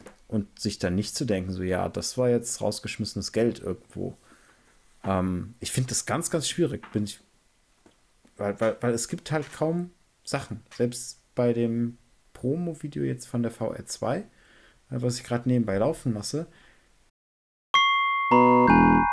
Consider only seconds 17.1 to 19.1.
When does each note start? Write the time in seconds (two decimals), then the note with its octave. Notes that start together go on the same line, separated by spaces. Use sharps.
17.74 C#6 C7
18.31 B2 A#5 B5
18.68 E1 G#5 F#6 G6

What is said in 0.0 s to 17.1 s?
und sich dann nicht zu denken, so ja, das war jetzt rausgeschmissenes Geld irgendwo. Ähm, ich finde das ganz, ganz schwierig. Bin ich, weil, weil, weil es gibt halt kaum Sachen. Selbst bei dem Promo-Video jetzt von der VR2, äh, was ich gerade nebenbei laufen lasse.